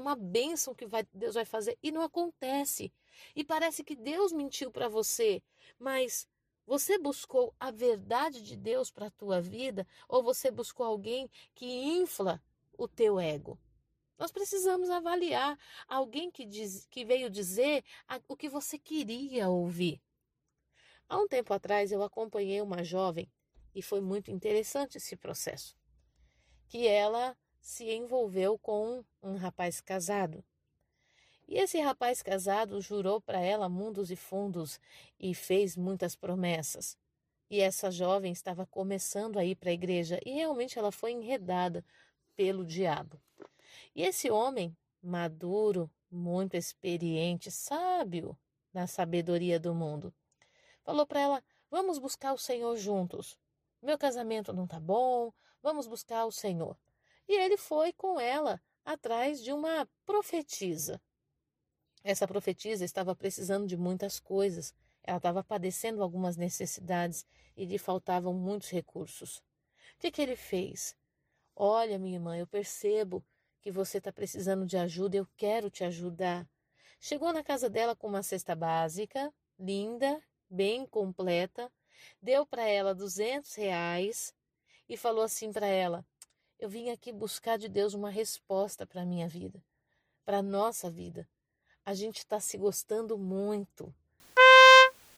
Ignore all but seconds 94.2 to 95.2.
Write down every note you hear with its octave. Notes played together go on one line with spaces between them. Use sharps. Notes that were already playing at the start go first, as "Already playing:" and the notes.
C5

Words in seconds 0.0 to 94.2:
uma bênção que vai, Deus vai fazer. E não acontece. E parece que Deus mentiu para você, mas você buscou a verdade de Deus para a tua vida ou você buscou alguém que infla o teu ego? Nós precisamos avaliar alguém que, diz, que veio dizer o que você queria ouvir. Há um tempo atrás eu acompanhei uma jovem e foi muito interessante esse processo. Que ela se envolveu com um rapaz casado. E esse rapaz casado jurou para ela mundos e fundos e fez muitas promessas. E essa jovem estava começando a ir para a igreja e realmente ela foi enredada pelo diabo. E esse homem, maduro, muito experiente, sábio na sabedoria do mundo, falou para ela: Vamos buscar o Senhor juntos. Meu casamento não está bom, vamos buscar o Senhor. E ele foi com ela atrás de uma profetisa. Essa profetisa estava precisando de muitas coisas. Ela estava padecendo algumas necessidades e lhe faltavam muitos recursos. O que, que ele fez? Olha, minha irmã, eu percebo que você está precisando de ajuda, eu quero te ajudar. Chegou na casa dela com uma cesta básica, linda, bem completa, deu para ela duzentos reais e falou assim para ela: Eu vim aqui buscar de Deus uma resposta para a minha vida, para a nossa vida a gente está se gostando muito.